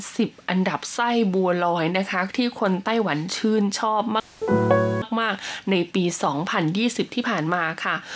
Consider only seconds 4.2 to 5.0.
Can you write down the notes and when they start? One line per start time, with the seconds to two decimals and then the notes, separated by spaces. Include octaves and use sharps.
4.41 A4
4.48 A2 F#3 B4
4.71 C#5